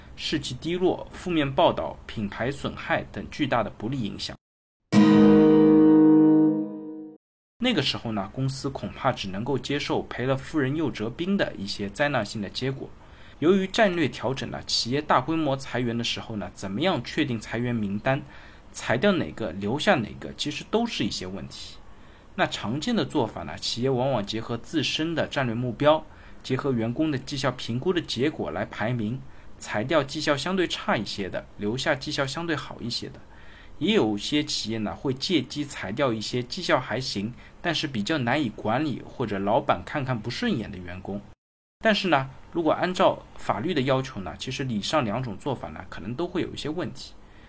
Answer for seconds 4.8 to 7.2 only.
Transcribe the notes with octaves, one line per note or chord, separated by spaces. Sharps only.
D#3 G#3 A#3 B3 D#4 B4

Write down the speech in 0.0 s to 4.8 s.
士气低落、负面报道、品牌损害等巨大的不利影响。